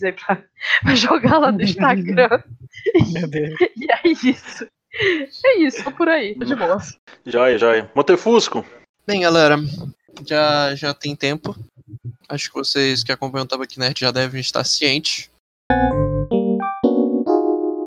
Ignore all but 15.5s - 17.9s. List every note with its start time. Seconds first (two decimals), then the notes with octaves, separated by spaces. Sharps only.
15.70 A#1 B3 C4 F#5 G#5 A6
15.91 G#1 D3 C5
16.31 G3 A#3
16.60 G5 D6
16.83 A#3 B3 C#4 D4 F#4
17.26 D#4 F4 F#4 G#4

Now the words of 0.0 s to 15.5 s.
aí pra, pra jogar lá no Instagram. Meu Deus. E é isso. É isso, tô por aí, tô de boa. Joia, joia. Montefusco. Bem, galera, já, já tem tempo. Acho que vocês que acompanham o Tabac Nerd já devem estar cientes.